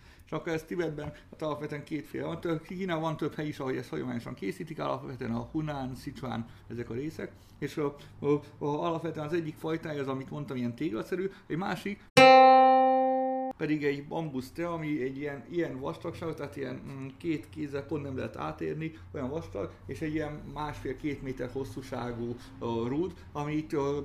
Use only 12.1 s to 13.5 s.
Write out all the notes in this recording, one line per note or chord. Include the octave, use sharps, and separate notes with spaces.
C4